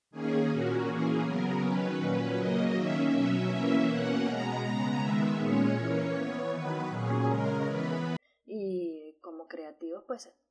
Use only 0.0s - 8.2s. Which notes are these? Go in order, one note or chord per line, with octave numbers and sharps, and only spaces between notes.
D#3 A#3 C#4 G#4
A#2 A#3 C#4 F#4
E3 A#3 C#4 G#4
C#3 F#3 B3 A#4
D#3 F#3 C#4 B4
A#2 F#3 C#4
C#3 F#3 A#3 D#5
D#3 A#3 C#4 E5
B2 F#3 C#4
E3 A#3 C#4 E5
B2 A#3 C#4 F#5
B2 G#3 B3 A#5
C#3 G#3 B3
D#3 G#3 B3 E5
A#2 G#3 C#4 C#5
E3 A#3 C#4
E3 B3
D#3 F#3 B3 B4
A#2 F#3 C#4 G#4
C#3 G#3 C#4 A#4
E3 B3 B4